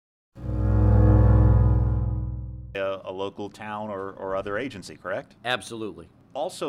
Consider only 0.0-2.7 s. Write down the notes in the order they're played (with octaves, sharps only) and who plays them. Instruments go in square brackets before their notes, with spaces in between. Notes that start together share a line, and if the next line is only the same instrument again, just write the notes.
[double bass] B1 G#2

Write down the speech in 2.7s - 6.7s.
a, a local town or, or other agency, correct? Absolutely. Also,